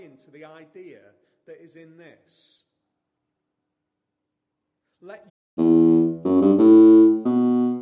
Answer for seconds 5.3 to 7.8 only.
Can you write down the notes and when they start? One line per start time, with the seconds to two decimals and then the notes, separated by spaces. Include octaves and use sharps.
5.58 E2
6.25 F#2
6.41 G2
6.59 A2
7.25 B2